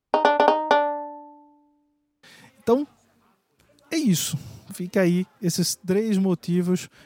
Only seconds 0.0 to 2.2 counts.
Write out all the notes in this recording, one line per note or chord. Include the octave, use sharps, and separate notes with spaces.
D#4
D4
D4
D#4
D4